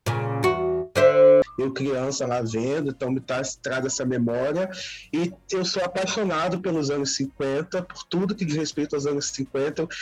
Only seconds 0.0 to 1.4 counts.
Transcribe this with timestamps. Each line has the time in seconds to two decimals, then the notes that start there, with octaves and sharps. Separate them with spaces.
0.06 A#2 C#3
0.43 E2 F#4
0.95 D3 C5 E5